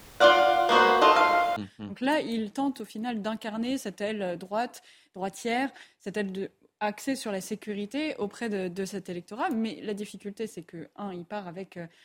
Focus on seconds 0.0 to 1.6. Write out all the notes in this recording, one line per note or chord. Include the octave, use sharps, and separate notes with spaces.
F4 F#4 D5 F5 F#5
A#3 B3 F#4 C5
F4 A4 D#5
F5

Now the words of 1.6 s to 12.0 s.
Mmh, mmh. Donc là, il tente au final d'incarner cette aile droite, droitière, cette aile de, axée sur la sécurité auprès de, de, cet électorat. Mais la difficulté, c'est que, un, il part avec euh,